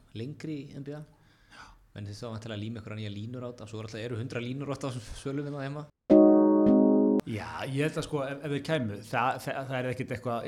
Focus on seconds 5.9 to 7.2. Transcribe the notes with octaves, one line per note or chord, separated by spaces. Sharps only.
G#3 D#4 F#4 C#5 D#5
G#3 C4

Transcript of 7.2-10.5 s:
Já, ég held að sko ef, ef þeir kæmu það, það, það er ekkit eitthvað,